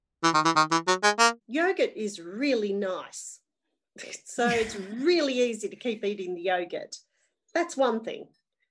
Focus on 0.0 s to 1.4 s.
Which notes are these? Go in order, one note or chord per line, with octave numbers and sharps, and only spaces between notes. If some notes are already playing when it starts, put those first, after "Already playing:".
E3
D#3
E3
D#3
E3
F#3
G#3
A#3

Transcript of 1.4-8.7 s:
Yogurt is really nice. So it's really easy to keep eating the yogurt. That's one thing.